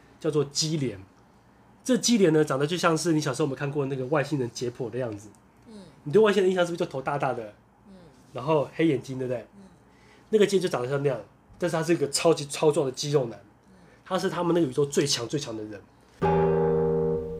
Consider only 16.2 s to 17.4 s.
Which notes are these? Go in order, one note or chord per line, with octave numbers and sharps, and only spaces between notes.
E2 G4 A#4 C#5 G#5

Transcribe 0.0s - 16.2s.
叫做基连，这基连呢，长得就像是你小时候有没有看过那个外星人解剖的样子？嗯，你对外星人印象是不是就头大大的？嗯，然后黑眼睛，对不对？嗯，那个基就长得像那样，但是他是一个超级超壮的肌肉男，他是他们那个宇宙最强最强的人。